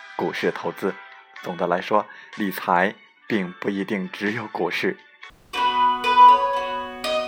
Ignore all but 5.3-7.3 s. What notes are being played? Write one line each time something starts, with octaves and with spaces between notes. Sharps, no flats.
B3 D#4 F#4 B4
B4
C#5
B3 F#4
D#5